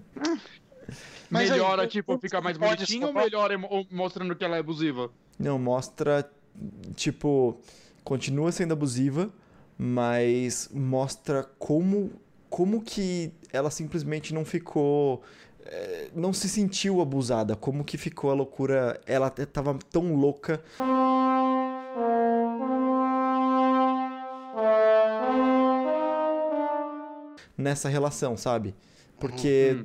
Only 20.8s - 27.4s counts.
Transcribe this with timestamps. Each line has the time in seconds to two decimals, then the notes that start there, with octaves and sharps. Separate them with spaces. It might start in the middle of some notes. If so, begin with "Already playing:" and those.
Already playing: C4
21.96 A#3
22.61 C4
24.55 A3
25.20 C4
25.85 D#4
26.50 D4